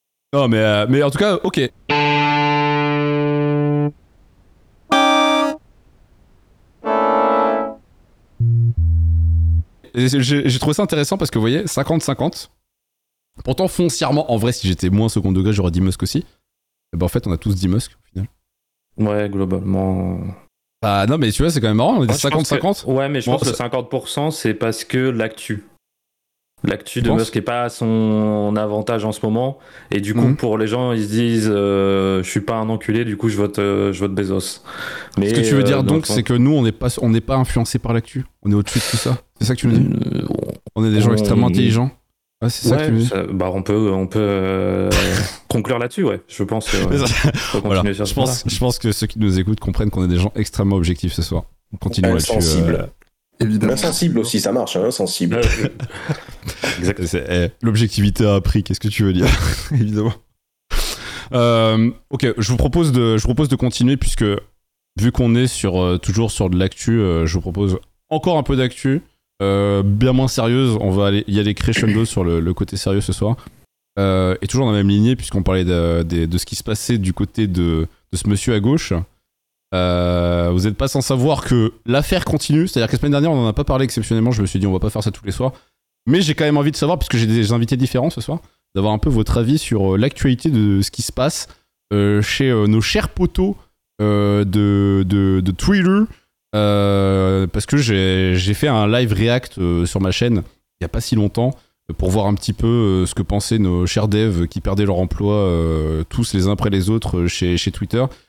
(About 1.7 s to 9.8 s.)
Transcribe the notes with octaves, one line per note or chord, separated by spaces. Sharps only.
D3 A4
C#4 D#4 G5 D6
A3 A#3 C#4 D4 E4
A#2
E2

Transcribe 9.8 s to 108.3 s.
J'ai trouvé ça intéressant parce que vous voyez, 50-50. Pourtant, foncièrement, en vrai, si j'étais moins second degré, j'aurais dit Musk aussi. Et ben, en fait, on a tous dit Musk au final. Ouais, globalement. Bah non, mais tu vois, c'est quand même marrant. On pense 50-50. que- Ouais, mais je Bon, pense que ça- 50%, c'est parce que l'actu. L'actu de Musk n'est pas à son avantage en ce moment. Et du coup, Mhm. pour les gens, ils se disent euh, Je suis pas un enculé, du coup, je vote, euh, je vote Bezos. Mais, Ce que tu veux euh, dire dans donc, c'est que nous, on n'est pas, on n'est pas influencé par l'actu. On est au-dessus de tout ça. C'est ça que tu nous dis Euh, On est des gens on- extrêmement intelligents. Ouais, c'est ça que tu ça- bah, on peut, on peut euh, conclure là-dessus, ouais. Je pense que, ouais, Voilà. Je pense, je pense que ceux qui nous écoutent comprennent qu'on est des gens extrêmement objectifs ce soir. On continue là-dessus. Évidemment. Insensible aussi, ça marche, hein, insensible. point-là. Exactement. c'est- eh, L'objectivité a appris, qu'est-ce que tu veux dire Évidemment. Euh, ok, je vous, propose de, je vous propose de continuer puisque vu qu'on est sur, euh, toujours sur de l'actu, euh, je vous propose encore un peu d'actu. euh, bien moins sérieuse, on va aller, y aller crescendo sur le, le côté sérieux ce soir. Euh, et toujours dans la même lignée, puisqu'on parlait de, de- de ce qui se passait du côté de, de ce monsieur à gauche. Euh, vous n'êtes pas sans savoir que l'affaire continue, c'est-à-dire que la semaine dernière on n'en a pas parlé exceptionnellement, je me suis dit on va pas faire ça tous les soirs. Mais j'ai quand même envie de savoir, puisque j'ai des invités différents ce soir, d'avoir un peu votre avis sur euh, l'actualité de ce qui se passe euh, chez nos chers poteaux de, Twitter. Parce que j'ai fait un live react sur ma chaîne il n'y a pas si longtemps pour voir un petit peu ce que pensaient nos chers devs qui perdaient leur emploi tous les uns après les autres chez Twitter.